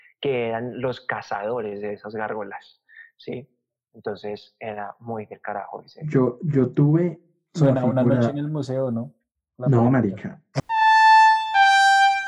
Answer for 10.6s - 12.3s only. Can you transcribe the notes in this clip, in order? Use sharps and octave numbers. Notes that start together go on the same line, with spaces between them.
A5
G5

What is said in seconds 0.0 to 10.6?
que eran los cazadores de esas gárgolas, ¿sí? Entonces era muy del carajo ese. Yo, yo tuve. suena una figura- noche en el museo, ¿no? La No, marica.